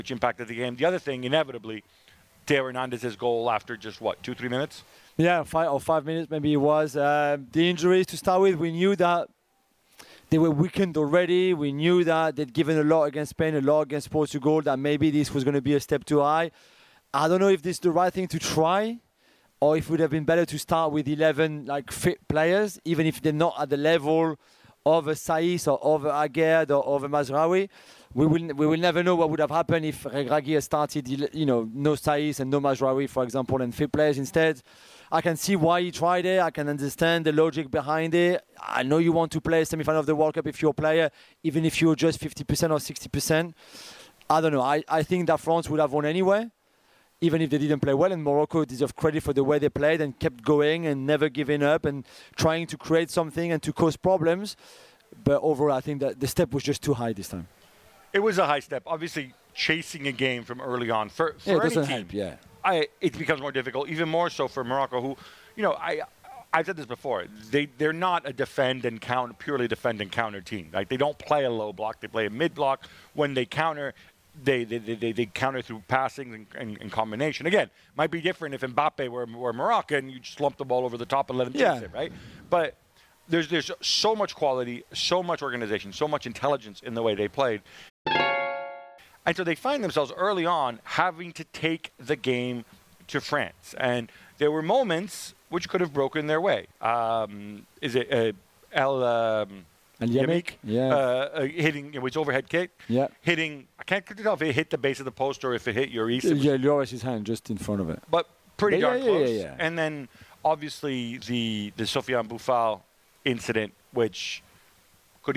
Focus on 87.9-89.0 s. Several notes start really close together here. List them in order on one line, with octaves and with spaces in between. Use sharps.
A5 G#5 F5 C#5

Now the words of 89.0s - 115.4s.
And so they find themselves early on having to take the game to France. And there were moments which could have broken their way. Um, is it uh, El um, And? Yamiq? Yeah. Uh, uh, hitting, it was overhead kick. Yeah. Hitting, I can't tell if it hit the base of the post or if it hit Lloris. Yeah, Lloris's hand just in front of it. but pretty Yeah, darn yeah, yeah, close. yeah. And then obviously the the Sofiane Boufal incident, which could